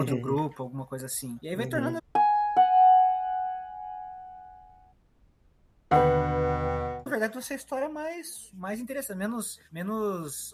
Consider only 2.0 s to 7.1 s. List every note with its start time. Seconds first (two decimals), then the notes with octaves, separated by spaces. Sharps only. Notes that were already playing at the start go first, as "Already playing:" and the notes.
2.15 G#5
2.57 F#5
5.91 D#2 B2 D3 D4 B4 F#5 G5